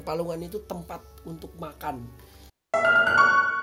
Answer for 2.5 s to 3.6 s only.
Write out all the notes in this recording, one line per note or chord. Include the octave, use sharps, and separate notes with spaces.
E5
F6
F6
F#6
C#6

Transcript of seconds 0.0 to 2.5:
Palungan itu tempat untuk makan.